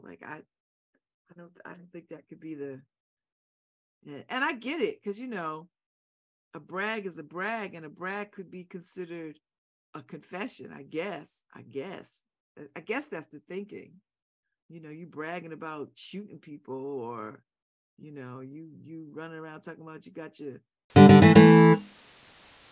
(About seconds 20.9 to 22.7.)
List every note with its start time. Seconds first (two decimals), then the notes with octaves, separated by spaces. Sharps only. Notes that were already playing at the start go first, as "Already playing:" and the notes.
20.96 D3 G3
21.09 D3 G3
21.22 E3 A3
21.35 E3 A3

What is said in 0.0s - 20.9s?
Like i i don't i don't think that could be the and i get it because you know a brag is a brag, and a brag could be considered a confession, I guess. I guess. I guess that's the thinking. You know, you bragging about shooting people or, you know, you you running around talking about you got your